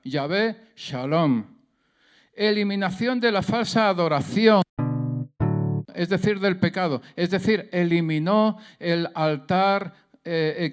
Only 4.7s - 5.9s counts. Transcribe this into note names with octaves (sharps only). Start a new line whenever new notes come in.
B2 D3
A2 D3 F#3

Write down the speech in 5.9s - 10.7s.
es decir, del pecado. Es decir, eliminó el altar eh,